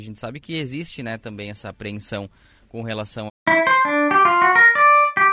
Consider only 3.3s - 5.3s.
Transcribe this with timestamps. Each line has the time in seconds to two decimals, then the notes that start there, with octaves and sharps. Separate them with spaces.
3.47 E4
3.67 C5
3.85 D4
4.11 G4
4.25 F4
4.42 F#4
4.55 A#4
4.75 D5
5.17 G4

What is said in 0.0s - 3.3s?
gente sabe que existe, né, também essa apreensão com relação